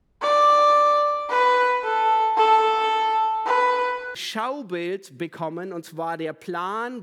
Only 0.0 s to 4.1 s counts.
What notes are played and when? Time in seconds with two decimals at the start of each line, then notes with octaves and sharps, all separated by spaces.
0.22 D5
1.30 B4
1.84 A4
2.37 A4
3.46 B4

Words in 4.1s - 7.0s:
Schaubild bekommen und zwar der Plan